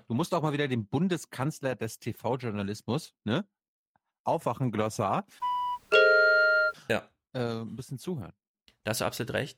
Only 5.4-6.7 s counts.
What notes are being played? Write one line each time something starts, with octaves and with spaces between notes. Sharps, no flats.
B5
G#4 A4 C5 D#5 F6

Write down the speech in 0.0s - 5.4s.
du musst auch mal wieder dem Bundeskanzler des TV-Journalismus, ne? Aufwachen, Glossar.